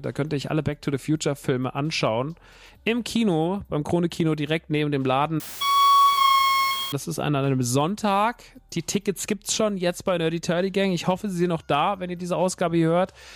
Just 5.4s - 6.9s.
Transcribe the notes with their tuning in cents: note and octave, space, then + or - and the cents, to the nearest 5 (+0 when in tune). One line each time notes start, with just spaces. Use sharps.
C#6 +15
C#6 -35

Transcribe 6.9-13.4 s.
Das ist an einem Sonntag. Die Tickets gibt es schon jetzt bei Nerdy Turdy Gang. Ich hoffe, sie sind noch da, wenn ihr diese Ausgabe hier hört.